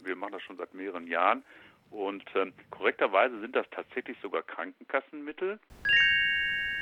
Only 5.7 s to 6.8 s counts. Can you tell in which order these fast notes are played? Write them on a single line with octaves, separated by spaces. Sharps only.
G#6 F7 A#6 C#7 G6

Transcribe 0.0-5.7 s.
Wir machen das schon seit mehreren Jahren. Und ähm, korrekterweise sind das tatsächlich sogar Krankenkassenmittel.